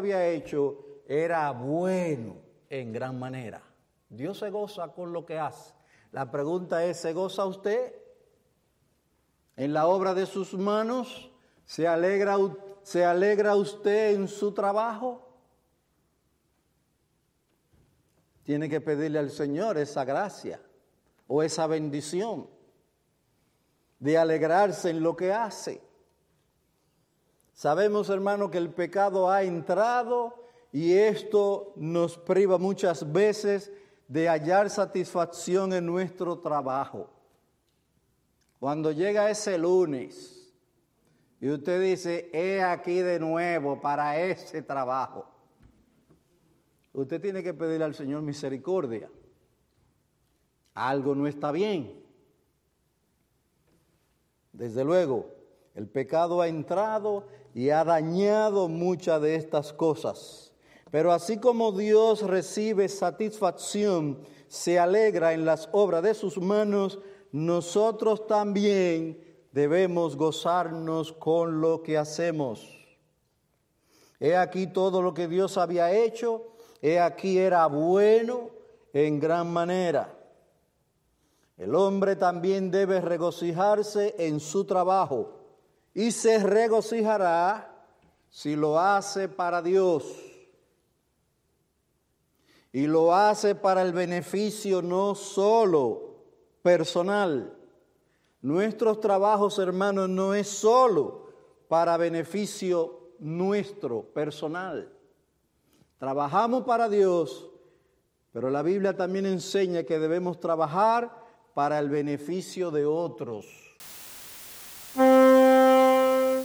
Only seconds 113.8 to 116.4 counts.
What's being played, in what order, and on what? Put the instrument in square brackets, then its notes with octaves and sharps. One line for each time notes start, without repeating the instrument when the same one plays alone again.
[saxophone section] C4